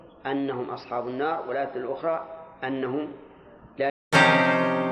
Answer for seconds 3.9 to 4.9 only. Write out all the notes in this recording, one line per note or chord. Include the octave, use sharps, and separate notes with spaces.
C3 F3 C#4 D#4 G4 C5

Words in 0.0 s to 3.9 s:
أنهم أصحاب النار والآية الأخرى أنهم لا